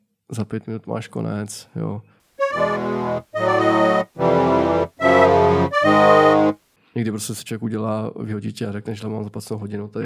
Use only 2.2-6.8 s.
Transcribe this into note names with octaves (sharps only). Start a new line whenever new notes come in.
C#5
E2 B2 G#3 D5
A2 F#3 D#5
D5
D#5
F2 C3 E3 G3
F#2 C#3 F3 E5
D5
G#2 D#3 G#3 D#5